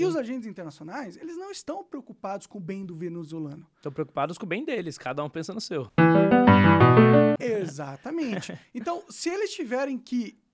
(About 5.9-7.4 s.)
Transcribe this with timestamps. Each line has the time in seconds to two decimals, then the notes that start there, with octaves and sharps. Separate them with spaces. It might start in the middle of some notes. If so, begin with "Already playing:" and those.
5.98 E3
6.15 G3
6.31 B3
6.47 G2
6.64 E3
6.80 B2
6.97 A3
7.13 D4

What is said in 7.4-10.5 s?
Exatamente. Então, se eles tiverem que